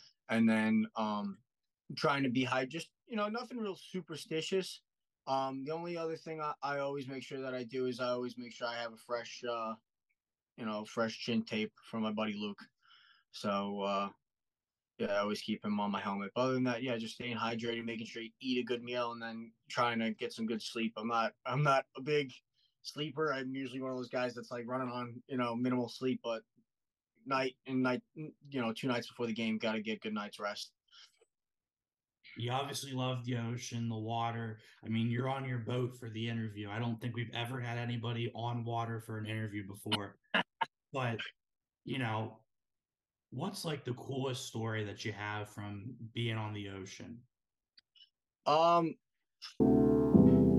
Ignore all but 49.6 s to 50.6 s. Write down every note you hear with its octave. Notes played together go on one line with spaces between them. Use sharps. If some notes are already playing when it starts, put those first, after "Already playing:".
Already playing: D2 C3 A3 E4 A4
E2 C3 E3 G3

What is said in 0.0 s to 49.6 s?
And then um trying to be high, just you know, nothing real superstitious. Um, the only other thing I, I always make sure that I do is I always make sure I have a fresh uh you know, fresh chin tape from my buddy Luke. So uh yeah, I always keep him on my helmet. But other than that, yeah, just staying hydrated, making sure you eat a good meal, and then trying to get some good sleep. I'm not I'm not a big sleeper. I'm usually one of those guys that's like running on you know minimal sleep, but night and night, you know, two nights before the game, got to get good night's rest. You obviously love the ocean, the water. I mean, you're on your boat for the interview. I don't think we've ever had anybody on water for an interview before. but, you know, what's like the coolest story that you have from being on the ocean? Um,